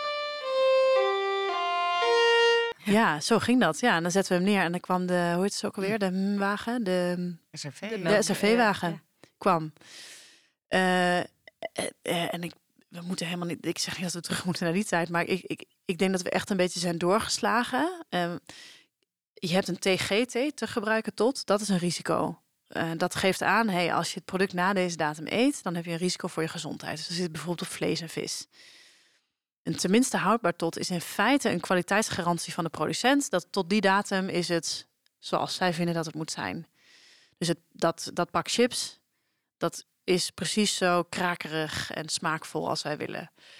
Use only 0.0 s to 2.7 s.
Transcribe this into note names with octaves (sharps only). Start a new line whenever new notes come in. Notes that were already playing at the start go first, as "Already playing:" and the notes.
Already playing: D5
C5
G4
F4
A#4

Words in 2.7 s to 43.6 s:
Ja. zo ging dat. Ja, en dan zetten we hem neer en dan kwam de, hoe heet het ook alweer? De wagen, de SRV. De, de SRV-wagen kwam. Uh, en ik, we moeten helemaal niet. Ik zeg niet dat we terug moeten naar die tijd, maar ik, ik, ik denk dat we echt een beetje zijn doorgeslagen. Uh, je hebt een TGT te gebruiken tot, dat is een risico. Uh, dat geeft aan, hey, als je het product na deze datum eet, dan heb je een risico voor je gezondheid. Dus zit bijvoorbeeld op vlees en vis. Een tenminste houdbaar tot is in feite een kwaliteitsgarantie van de producent. Dat tot die datum is het zoals zij vinden dat het moet zijn. Dus het, dat, dat pak chips, dat is precies zo krakerig en smaakvol als wij willen.